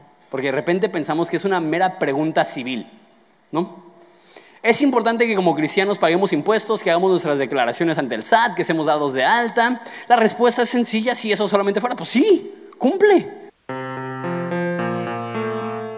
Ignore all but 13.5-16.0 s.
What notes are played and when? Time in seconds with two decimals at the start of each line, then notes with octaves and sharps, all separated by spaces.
13.69 C3
13.97 C3
14.24 F3
14.51 F3
14.79 A#2
15.07 A#2
15.35 A3
15.62 A3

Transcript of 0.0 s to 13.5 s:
Porque de repente pensamos que es una mera pregunta civil, ¿no? Es importante que como cristianos paguemos impuestos, que hagamos nuestras declaraciones ante el SAT, que seamos dados de alta. La respuesta es sencilla, si eso solamente fuera, pues sí, cumple.